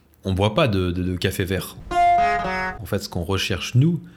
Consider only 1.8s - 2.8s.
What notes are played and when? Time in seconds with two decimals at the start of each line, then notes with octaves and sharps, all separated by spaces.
1.91 F4
2.18 G#3
2.39 G#3
2.44 F#3